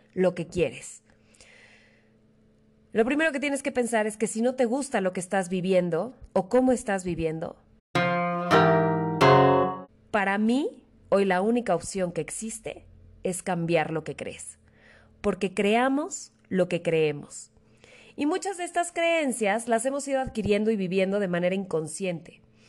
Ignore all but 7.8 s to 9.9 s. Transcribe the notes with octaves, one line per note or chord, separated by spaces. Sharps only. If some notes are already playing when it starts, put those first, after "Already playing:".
F3
G#2 E3 G4 A#4
F#2 C#3 F#3 G#4 C5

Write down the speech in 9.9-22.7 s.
para mí, hoy la única opción que existe es cambiar lo que crees, porque creamos lo que creemos. Y muchas de estas creencias las hemos ido adquiriendo y viviendo de manera inconsciente.